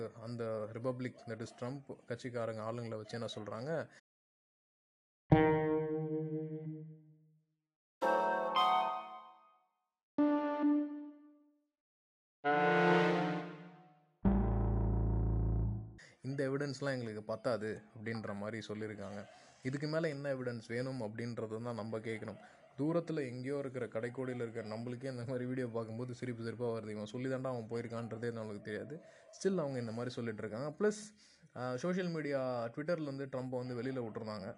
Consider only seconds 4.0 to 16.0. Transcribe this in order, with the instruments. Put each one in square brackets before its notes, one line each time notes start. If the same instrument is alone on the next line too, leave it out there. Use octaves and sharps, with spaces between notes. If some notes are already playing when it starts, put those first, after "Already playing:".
[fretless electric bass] D#3
[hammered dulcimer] E3 F#3 A3 [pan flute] C5
[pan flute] F#5 [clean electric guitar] C6 [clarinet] D#6
[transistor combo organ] D4
[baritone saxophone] D3 [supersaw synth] D#3 F3
[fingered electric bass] A1 G3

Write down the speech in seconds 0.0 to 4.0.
அந்த ரிப்பப்ளிக் தட் இஸ் ட்ரம்ப் கட்சிக்காரங்க ஆளுங்களை வச்சு என்ன சொல்கிறாங்க